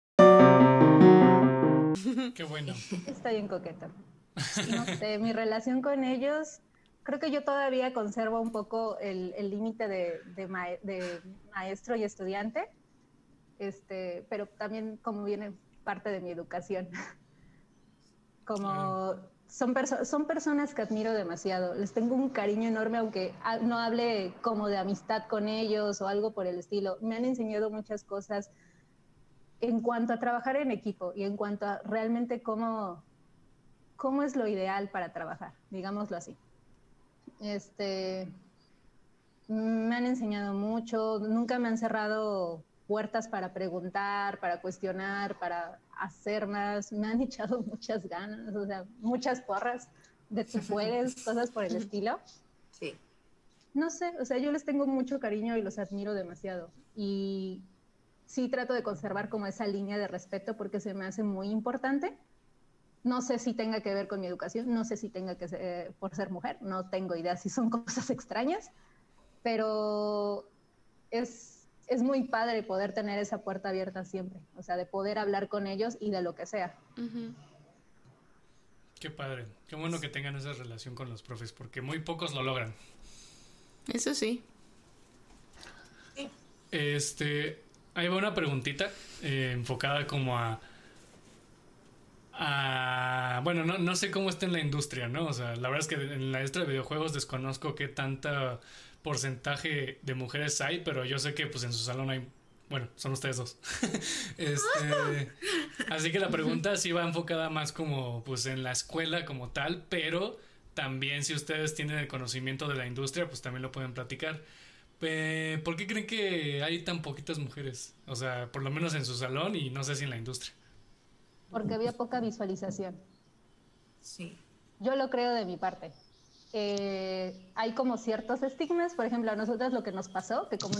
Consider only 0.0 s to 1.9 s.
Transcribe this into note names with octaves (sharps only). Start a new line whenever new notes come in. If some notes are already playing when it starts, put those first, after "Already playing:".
F#3 D5
C3
C3
D#3
F#3
C3
C3
D#3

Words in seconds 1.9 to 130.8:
Qué bueno. Está bien coqueta no sé, mi relación con ellos, creo que yo todavía conservo un poco el límite de, de, maestro y estudiante, este, pero también como viene parte de mi educación. Como son, son personas que admiro demasiado, les tengo un cariño enorme, aunque no hable como de amistad con ellos o algo por el estilo. Me han enseñado muchas cosas en cuanto a trabajar en equipo y en cuanto a realmente cómo cómo es lo ideal para trabajar, digámoslo así. Este, me han enseñado mucho, nunca me han cerrado puertas para preguntar, para cuestionar, para hacer más, me han echado muchas ganas, o sea, muchas porras de tú puedes, cosas por el estilo. Sí. No sé, o sea, yo les tengo mucho cariño y los admiro demasiado. Y sí trato de conservar como esa línea de respeto porque se me hace muy importante no sé si tenga que ver con mi educación, no sé si tenga que ser por ser mujer, no tengo idea si son cosas extrañas, pero es, es muy padre poder tener esa puerta abierta siempre, o sea, de poder hablar con ellos y de lo que sea. Qué padre, qué bueno que tengan esa relación con los profes, porque muy pocos lo logran. Eso sí. Este, ahí va una preguntita eh, enfocada como a Ah, bueno, no, no sé cómo está en la industria, ¿no? O sea, la verdad es que en la industria de videojuegos desconozco qué tanta porcentaje de mujeres hay, pero yo sé que pues en su salón hay, bueno, son ustedes dos. este, así que la pregunta sí va enfocada más como pues en la escuela como tal, pero también si ustedes tienen el conocimiento de la industria, pues también lo pueden platicar. ¿Por qué creen que hay tan poquitas mujeres? O sea, por lo menos en su salón y no sé si en la industria porque había poca visualización. Sí. Yo lo creo de mi parte. Eh, hay como ciertos estigmas, por ejemplo, a nosotros lo que nos pasó, que como